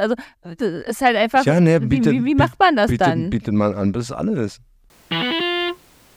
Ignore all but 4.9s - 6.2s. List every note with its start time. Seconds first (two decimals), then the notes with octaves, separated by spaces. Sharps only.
5.12 E3
5.21 B3
5.31 E4
5.40 F4